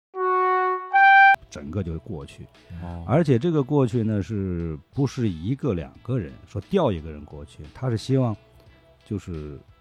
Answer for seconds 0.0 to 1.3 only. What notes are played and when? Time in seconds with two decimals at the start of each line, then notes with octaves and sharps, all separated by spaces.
0.15 F#4
0.92 G5